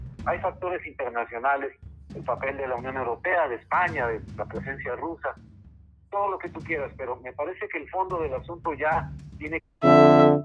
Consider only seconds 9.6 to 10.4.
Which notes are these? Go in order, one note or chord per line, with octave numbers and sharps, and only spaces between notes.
F2 D3 E5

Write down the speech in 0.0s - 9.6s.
Hay factores internacionales el papel de la Unión Europea, de España, de la presencia rusa, todo lo que tú quieras, pero me parece que el fondo del asunto ya tiene